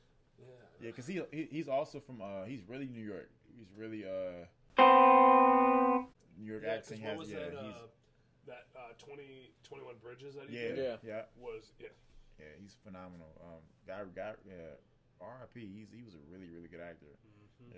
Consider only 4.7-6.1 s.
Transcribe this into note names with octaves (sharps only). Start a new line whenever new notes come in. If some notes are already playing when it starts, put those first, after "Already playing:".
B3 C4 C5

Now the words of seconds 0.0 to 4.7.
Yeah. yeah, because he, he he's also from uh he's really New York. He's really uh